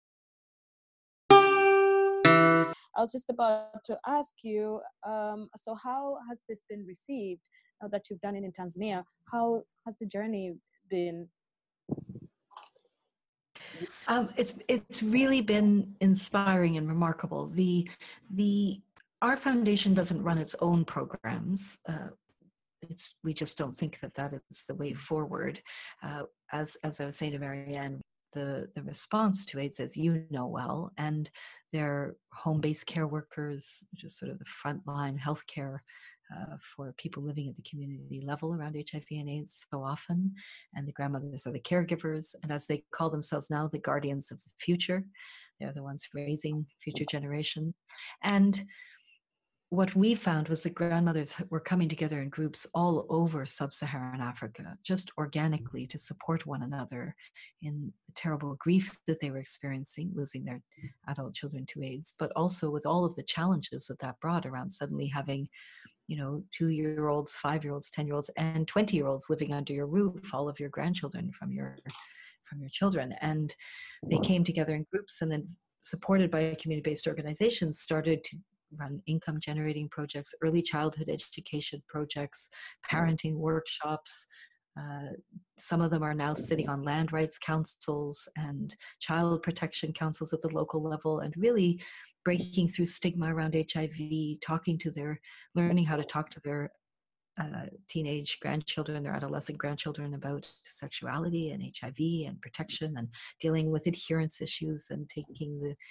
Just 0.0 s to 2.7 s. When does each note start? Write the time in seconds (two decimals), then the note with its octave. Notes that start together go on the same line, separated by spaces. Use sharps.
1.30 G4
2.25 E3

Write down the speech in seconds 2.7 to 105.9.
I was just about to ask you. Um, so, how has this been received that you've done it in Tanzania? How has the journey been? Um, it's it's really been inspiring and remarkable. The the our foundation doesn't run its own programs. Uh, it's we just don't think that that is the way forward. Uh, as as I was saying to Marianne, the the response to AIDS, as you know well, and their home based care workers, which is sort of the frontline healthcare uh, for people living at the community level around HIV and AIDS so often. And the grandmothers are the caregivers, and as they call themselves now, the guardians of the future. They're the ones raising future generation. And what we found was that grandmothers were coming together in groups all over sub Saharan Africa, just organically to support one another in the terrible grief that they were experiencing, losing their adult children to AIDS, but also with all of the challenges that that brought around suddenly having, you know, two year olds, five year olds, 10 year olds, and 20 year olds living under your roof, all of your grandchildren from your from your children. And they came together in groups and then supported by community-based organizations started to run income generating projects, early childhood education projects, parenting workshops. Uh, some of them are now sitting on land rights councils and child protection councils at the local level and really breaking through stigma around HIV, talking to their, learning how to talk to their uh, teenage grandchildren, their adolescent grandchildren about sexuality and HIV and protection and dealing with adherence issues and taking the